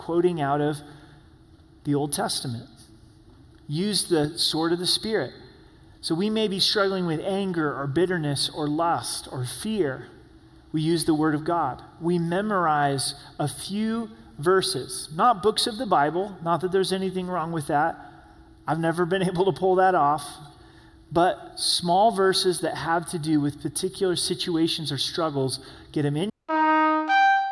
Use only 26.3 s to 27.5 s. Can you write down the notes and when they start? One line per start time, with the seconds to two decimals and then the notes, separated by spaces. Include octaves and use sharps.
26.49 D#4
27.08 G5